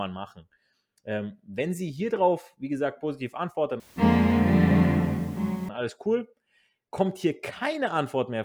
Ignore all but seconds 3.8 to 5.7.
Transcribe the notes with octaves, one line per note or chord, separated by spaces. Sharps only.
F2 D3 F3 G#3 A#3
G3 A3
F#3 G#3